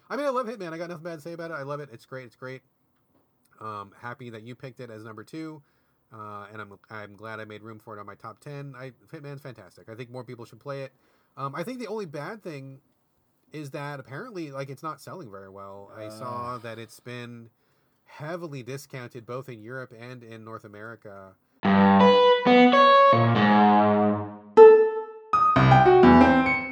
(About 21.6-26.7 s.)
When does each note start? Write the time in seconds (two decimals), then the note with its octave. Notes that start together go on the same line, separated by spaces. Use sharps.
21.65 G2
22.00 B4
22.47 B3
22.73 C#5
23.13 A#2
23.35 G#2
24.57 A4
25.33 D#6
25.56 C2
25.71 G5
25.85 F#4
26.03 E2
26.21 C4
26.46 C#7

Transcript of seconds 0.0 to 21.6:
I mean, I love Hitman. I got nothing bad to say about it. I love it. It's great. It's great. Um, happy that you picked it as number two. Uh, and I'm I'm glad I made room for it on my top ten. I Hitman's fantastic. I think more people should play it. Um, I think the only bad thing is that apparently like it's not selling very well. Uh. I saw that it's been heavily discounted both in Europe and in North America,